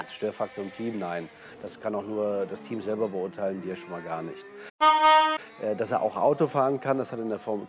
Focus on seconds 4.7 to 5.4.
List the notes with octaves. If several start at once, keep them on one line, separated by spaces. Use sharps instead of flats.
D#4
D#4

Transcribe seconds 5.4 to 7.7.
Äh, dass er auch Auto fahren kann, das hat er in der